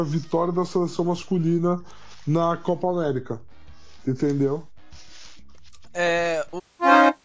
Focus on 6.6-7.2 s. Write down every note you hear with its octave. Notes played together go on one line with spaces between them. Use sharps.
C#4 D#4 F4 C5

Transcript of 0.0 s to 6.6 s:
a vitória da seleção masculina na Copa América. Entendeu? É,